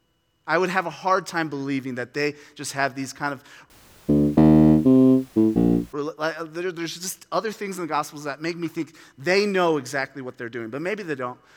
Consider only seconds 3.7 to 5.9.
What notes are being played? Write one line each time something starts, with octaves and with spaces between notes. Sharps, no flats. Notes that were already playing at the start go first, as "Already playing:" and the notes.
D2
D#2
C3
A2
A#1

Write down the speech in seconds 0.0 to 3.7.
I would have a hard time believing that they just have these kind of,